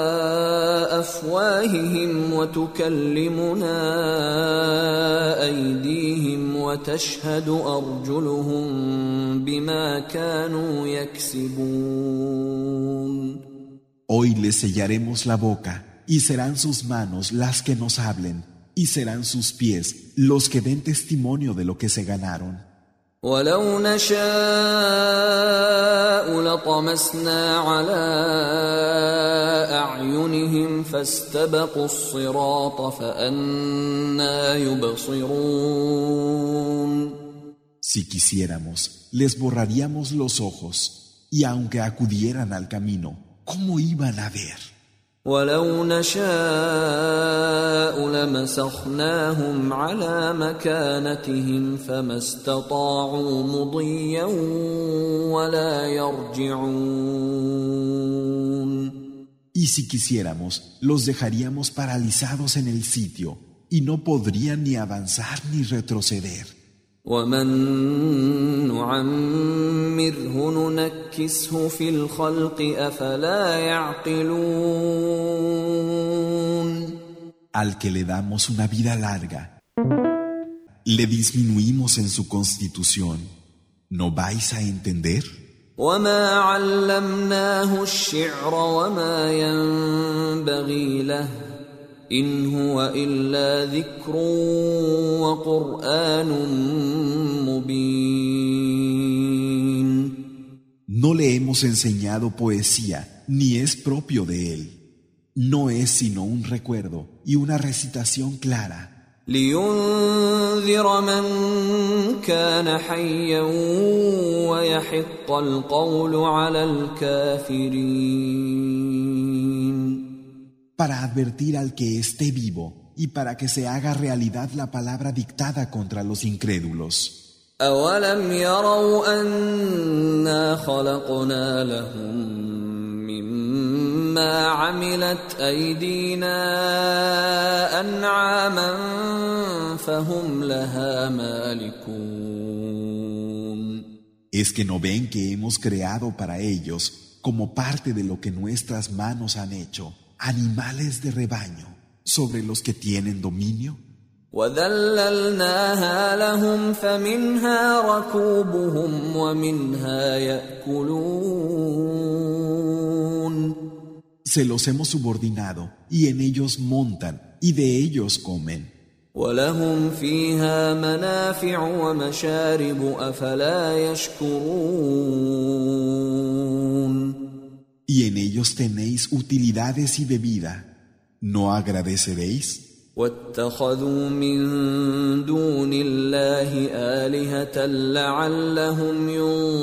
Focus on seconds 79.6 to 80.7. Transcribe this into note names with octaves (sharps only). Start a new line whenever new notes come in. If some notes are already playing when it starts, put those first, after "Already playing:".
A#3
C3
D4
B3
E4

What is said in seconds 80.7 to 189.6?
le disminuimos en su constitución. ¿No vais a entender? وما علمناه الشعر وما ينبغي له ان هو الا ذكر وقران مبين No le hemos enseñado poesía, ni es propio de él. No es sino un recuerdo y una recitación clara, لينذر من كان حيا ويحق القول على الكافرين para advertir al que esté vivo y para que se haga realidad la palabra dictada contra los incrédulos. أولم يروا أنا خلقنا لهم مما عملت أيدينا أنعاما فهم لها مالكون ¿Es que no ven que hemos creado para ellos, como parte de lo que nuestras manos han hecho, animales de rebaño sobre los que tienen dominio? وذللناها لهم فمنها ركوبهم ومنها يأكلون Se los hemos subordinado y en ellos montan y de ellos comen. ولهم فيها منافع ومشارب أفلا يشكرون Y en ellos tenéis utilidades y bebida. ¿No agradeceréis? واتخذوا من دون الله آلهة لعلهم